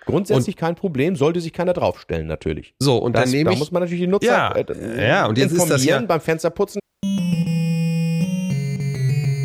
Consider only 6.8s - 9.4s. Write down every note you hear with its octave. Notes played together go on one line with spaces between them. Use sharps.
G3
F3
E3
E3
F#3
C#3
C#3
C3
D3
C#3